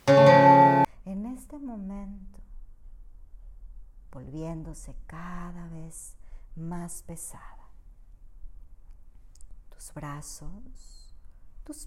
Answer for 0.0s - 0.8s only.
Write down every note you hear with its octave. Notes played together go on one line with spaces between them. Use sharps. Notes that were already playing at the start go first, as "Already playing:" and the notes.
C#3
A3
F3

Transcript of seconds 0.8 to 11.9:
en este momento, volviéndose cada vez más pesada. Tus brazos, tus